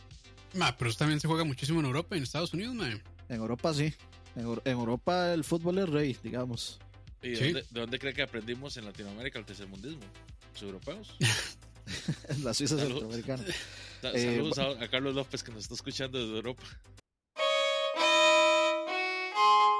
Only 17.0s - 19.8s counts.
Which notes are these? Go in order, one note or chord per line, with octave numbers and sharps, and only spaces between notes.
C#5 D#5
E4 D#5
F#4
G#4 C6